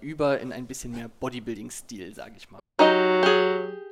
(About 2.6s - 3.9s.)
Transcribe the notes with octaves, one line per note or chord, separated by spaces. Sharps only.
F#3 D#4 G4 D#5
G4 G#4